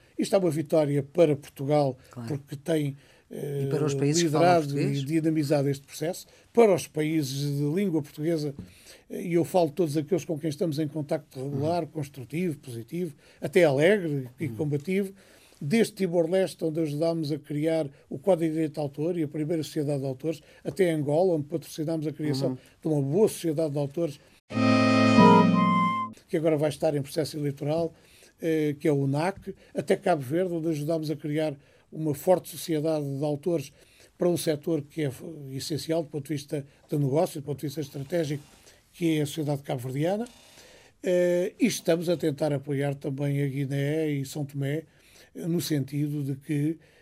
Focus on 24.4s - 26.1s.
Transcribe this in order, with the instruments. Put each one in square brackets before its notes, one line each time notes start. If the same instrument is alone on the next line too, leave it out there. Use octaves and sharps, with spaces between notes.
[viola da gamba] A2 C4 D#5
[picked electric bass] F3 G3 A#3 [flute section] G#4 A#4 B5
[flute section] C6